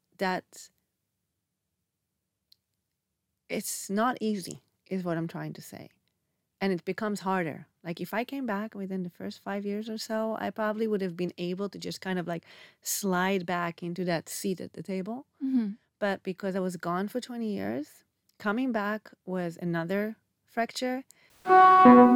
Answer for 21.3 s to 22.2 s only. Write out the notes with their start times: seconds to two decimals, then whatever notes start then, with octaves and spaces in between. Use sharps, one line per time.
21.48 F#4
21.85 B3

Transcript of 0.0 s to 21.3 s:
that it's not easy, is what I'm trying to say. And it becomes harder. Like if I came back within the first five years or so, I probably would have been able to just kind of like slide back into that seat at the table. hmm But because I was gone for 20 years, coming back was another fracture.